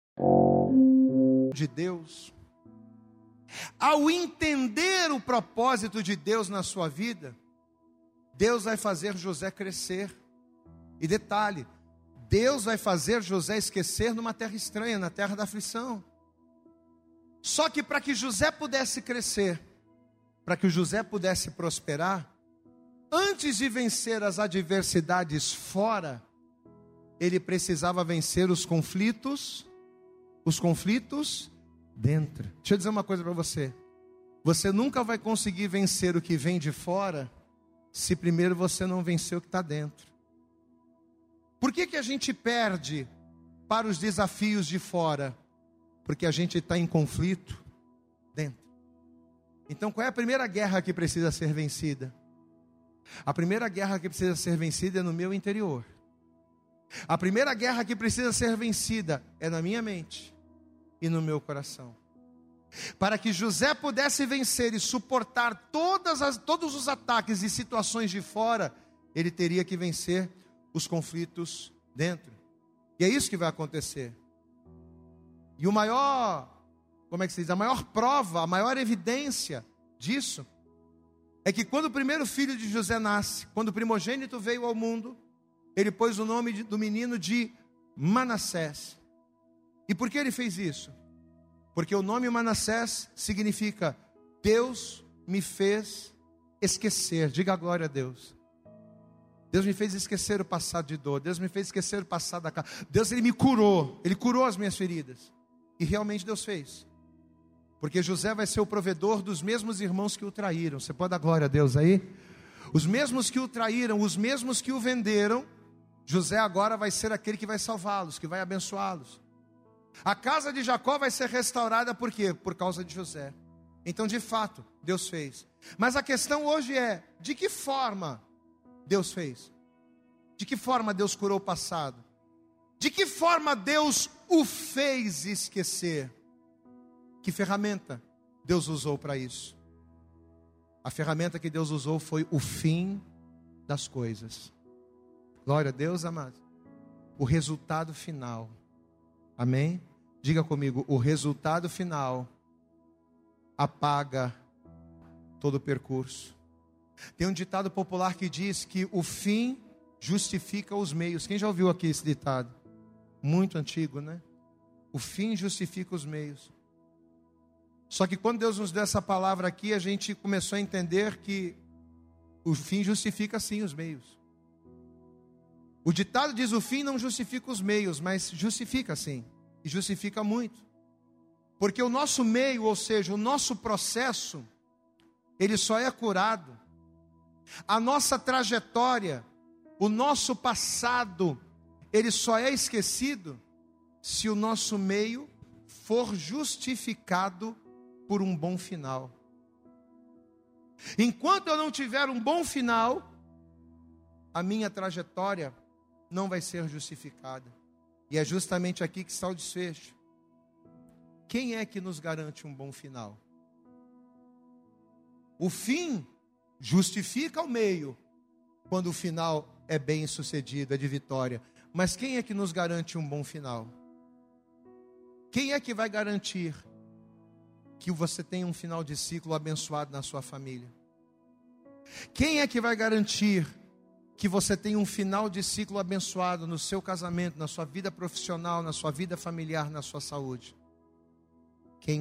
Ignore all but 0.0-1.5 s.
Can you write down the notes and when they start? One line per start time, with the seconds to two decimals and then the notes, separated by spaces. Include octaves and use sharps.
0.18 F#1
0.69 C4
1.09 C3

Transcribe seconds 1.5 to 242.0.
de Deus, ao entender o propósito de Deus na sua vida, Deus vai fazer José crescer. E detalhe, Deus vai fazer José esquecer numa terra estranha, na terra da aflição. Só que para que José pudesse crescer, para que José pudesse prosperar, antes de vencer as adversidades fora, ele precisava vencer os conflitos, os conflitos dentro. Deixa eu dizer uma coisa para você. Você nunca vai conseguir vencer o que vem de fora se primeiro você não vencer o que está dentro. Por que, que a gente perde para os desafios de fora? Porque a gente está em conflito dentro. Então, qual é a primeira guerra que precisa ser vencida? A primeira guerra que precisa ser vencida é no meu interior. A primeira guerra que precisa ser vencida é na minha mente e no meu coração. Para que José pudesse vencer e suportar todas as, todos os ataques e situações de fora, ele teria que vencer os conflitos dentro. E é isso que vai acontecer. E o maior, como é que se diz? A maior prova, a maior evidência disso é que quando o primeiro filho de José nasce, quando o primogênito veio ao mundo, ele pôs o nome do menino de Manassés. E por que ele fez isso? Porque o nome Manassés significa Deus me fez esquecer. Diga glória a Deus. Deus me fez esquecer o passado de dor. Deus me fez esquecer o passado da casa. Deus ele me curou. Ele curou as minhas feridas. E realmente Deus fez. Porque José vai ser o provedor dos mesmos irmãos que o traíram. Você pode dar glória a Deus aí? Os mesmos que o traíram, os mesmos que o venderam, José agora vai ser aquele que vai salvá-los, que vai abençoá-los. A casa de Jacó vai ser restaurada por quê? Por causa de José. Então, de fato, Deus fez. Mas a questão hoje é: de que forma Deus fez? De que forma Deus curou o passado? De que forma Deus o fez esquecer? Que ferramenta Deus usou para isso? A ferramenta que Deus usou foi o fim das coisas. Glória a Deus, amado. O resultado final. Amém? Diga comigo, o resultado final apaga todo o percurso. Tem um ditado popular que diz que o fim justifica os meios. Quem já ouviu aqui esse ditado? Muito antigo, né? O fim justifica os meios. Só que quando Deus nos deu essa palavra aqui, a gente começou a entender que o fim justifica sim os meios. O ditado diz: o fim não justifica os meios, mas justifica sim, e justifica muito. Porque o nosso meio, ou seja, o nosso processo, ele só é curado. A nossa trajetória, o nosso passado, ele só é esquecido se o nosso meio for justificado por um bom final. Enquanto eu não tiver um bom final, a minha trajetória não vai ser justificada. E é justamente aqui que está o desfecho. Quem é que nos garante um bom final? O fim justifica o meio, quando o final é bem sucedido, é de vitória. Mas quem é que nos garante um bom final? Quem é que vai garantir que você tenha um final de ciclo abençoado na sua família? Quem é que vai garantir que você tenha um final de ciclo abençoado no seu casamento, na sua vida profissional, na sua vida familiar, na sua saúde? Quem